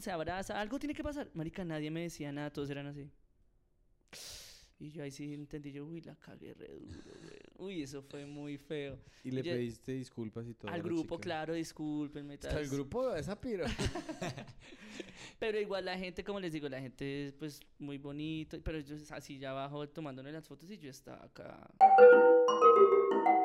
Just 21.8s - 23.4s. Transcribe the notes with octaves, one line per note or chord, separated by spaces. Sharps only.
G5
B4
E4
C6
A#4
G4
G4
E4
F#5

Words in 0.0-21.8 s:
Se abraza, algo tiene que pasar. Marica, nadie me decía nada, todos eran así. Y yo ahí sí entendí, yo, uy, la cagué re duro, güey. Uy, eso fue muy feo. Y le yo- pediste disculpas y todo. Al grupo, claro, discúlpenme. Tal. Al grupo de esa piro. Pero igual la gente, como les digo, la gente es pues muy bonito. Pero yo así ya abajo tomándole las fotos y yo estaba acá.